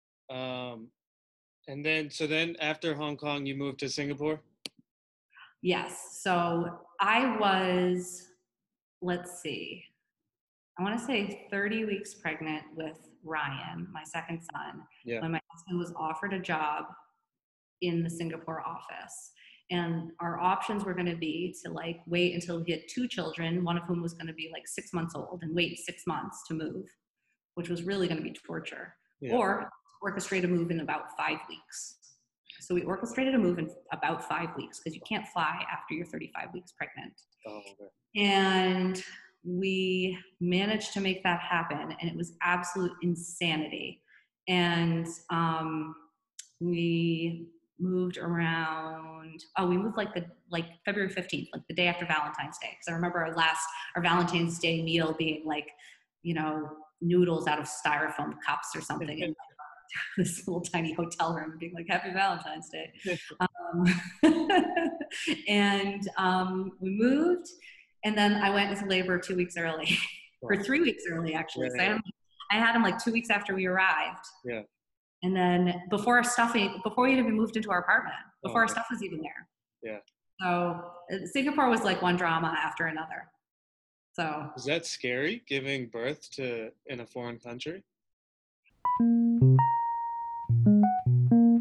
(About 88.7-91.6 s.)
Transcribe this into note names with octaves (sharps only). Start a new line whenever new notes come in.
B5
A#3
C3
A#5
A#2
G#3
F#5
B2
A#3